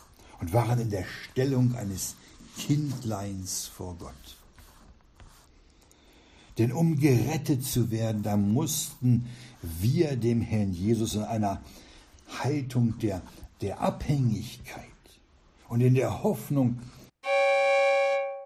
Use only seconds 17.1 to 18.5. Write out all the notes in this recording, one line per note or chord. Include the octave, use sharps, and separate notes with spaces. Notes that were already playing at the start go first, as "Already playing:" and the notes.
C#5 G5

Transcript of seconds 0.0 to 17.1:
und waren in der Stellung eines Kindleins vor Gott. Denn um gerettet zu werden, da mussten wir dem Herrn Jesus in einer Haltung der, der Abhängigkeit und in der Hoffnung